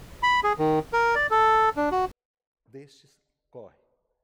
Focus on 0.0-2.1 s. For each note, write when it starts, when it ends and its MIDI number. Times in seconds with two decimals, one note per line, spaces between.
0.23 0.40 83
0.44 0.53 68
0.59 0.79 51
0.93 1.15 70
1.15 1.27 74
1.31 1.69 69
1.77 1.89 62
1.92 2.05 66